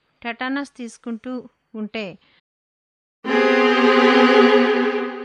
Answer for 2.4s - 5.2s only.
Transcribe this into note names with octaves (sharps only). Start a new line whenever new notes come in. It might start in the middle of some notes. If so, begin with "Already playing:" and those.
B3 C4 G4 G#4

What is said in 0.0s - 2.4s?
టెటానస్ తీసుకుంటూ ఉంటే